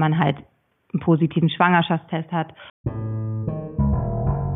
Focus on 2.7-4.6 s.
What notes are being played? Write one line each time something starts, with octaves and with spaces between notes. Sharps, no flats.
A2
D#3
C#2
D#1
F#1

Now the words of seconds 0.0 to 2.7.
man halt einen positiven Schwangerschaftstest hat